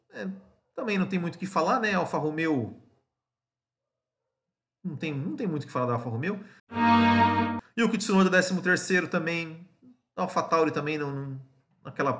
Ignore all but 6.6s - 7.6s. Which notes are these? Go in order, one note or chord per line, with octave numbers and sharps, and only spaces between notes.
G2 A#3 D#4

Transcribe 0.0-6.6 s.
É, também não tem muito o que falar, né? Alfa Romeo. Não tem, não tem muito o que falar da Alfa Romeo.